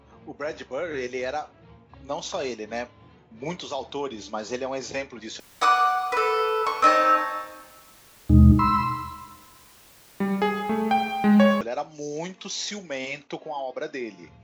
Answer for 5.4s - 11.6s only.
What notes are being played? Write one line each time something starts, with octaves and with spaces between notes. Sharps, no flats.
F#5 D6 D#6 F#6
A4 B4
C#6
C4 D#4 C#5 A5
D#2 B2 G#3 D#4
B5 C6 E6
G3
G#4
A3
G5
G#3
C#5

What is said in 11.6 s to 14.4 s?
Ele era muito ciumento com a obra dele.